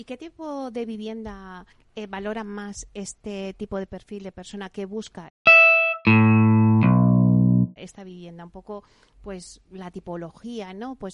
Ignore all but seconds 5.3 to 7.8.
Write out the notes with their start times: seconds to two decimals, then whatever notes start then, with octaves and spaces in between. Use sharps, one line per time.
5.47 E5
6.07 A2
6.83 B1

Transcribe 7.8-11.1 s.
esta vivienda? Un poco, pues, la tipología, ¿no? Pues